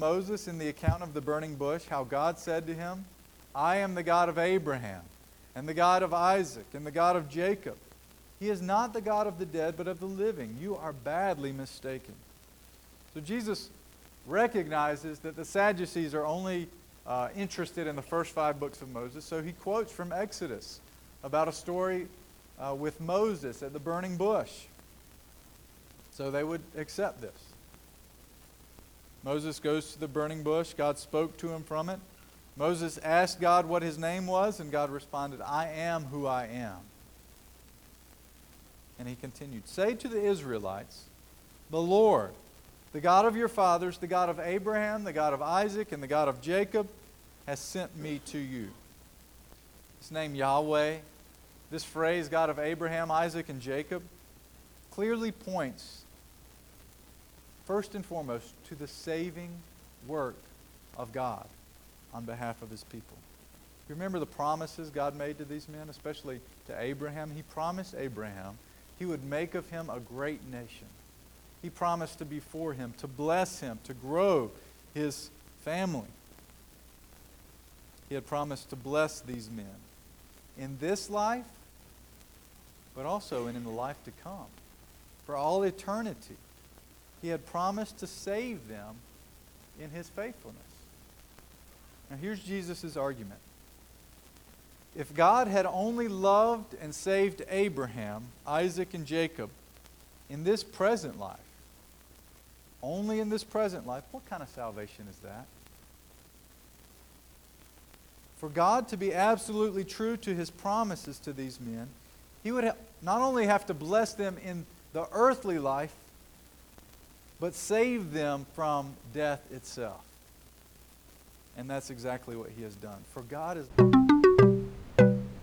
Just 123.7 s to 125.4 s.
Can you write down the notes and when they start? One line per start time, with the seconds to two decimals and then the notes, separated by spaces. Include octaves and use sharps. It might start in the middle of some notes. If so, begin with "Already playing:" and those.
123.78 B2 G3 F#4
123.93 C4
124.09 D4
124.24 F#4
124.38 B2 G3 G4
124.99 B2 G3 B4